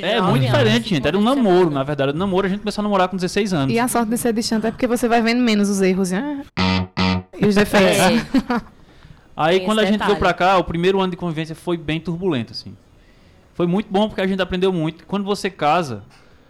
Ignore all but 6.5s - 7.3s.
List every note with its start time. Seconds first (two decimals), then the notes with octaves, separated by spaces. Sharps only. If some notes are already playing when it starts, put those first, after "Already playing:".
6.58 F#2
6.98 F#2